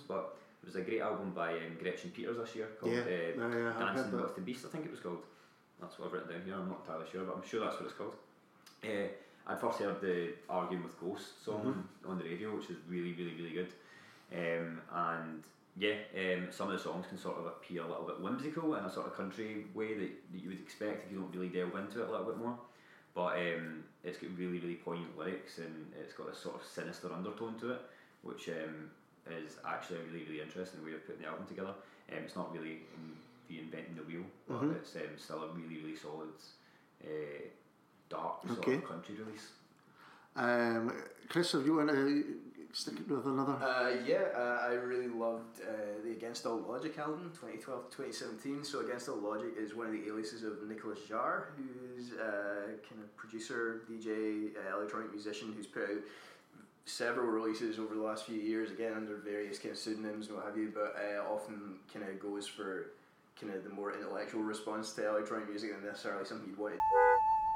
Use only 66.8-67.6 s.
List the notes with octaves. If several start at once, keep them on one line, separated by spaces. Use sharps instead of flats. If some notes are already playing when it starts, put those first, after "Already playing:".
Already playing: A5
G#4 B4